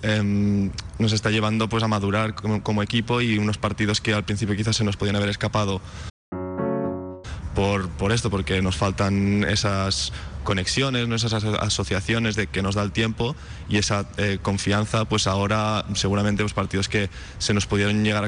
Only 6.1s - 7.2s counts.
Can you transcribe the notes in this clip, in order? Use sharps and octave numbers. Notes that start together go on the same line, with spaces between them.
F#2
C#3 F#3 A3 C#4
F#2